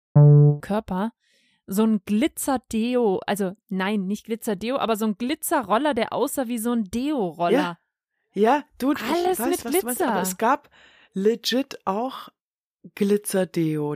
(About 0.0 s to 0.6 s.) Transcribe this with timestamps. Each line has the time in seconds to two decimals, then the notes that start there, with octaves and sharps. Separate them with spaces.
0.16 D3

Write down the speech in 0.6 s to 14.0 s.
Körper, so ein Glitzer-Deo, also nein, nicht Glitzer-Deo, aber so ein Glitzerroller, der aussah wie so ein Deo-Roller. Ja, du, ich Alles weiß, mit du meinst, aber Glitzer. es gab legit auch Glitzerdeo.